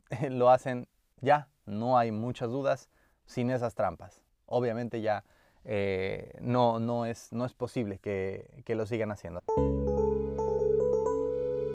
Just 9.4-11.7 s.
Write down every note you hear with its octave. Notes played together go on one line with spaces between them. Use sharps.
A4
C#2 C#3 G#3 C#4 B4
G#4
A4
A4
G#4
A4
B4
A4
B4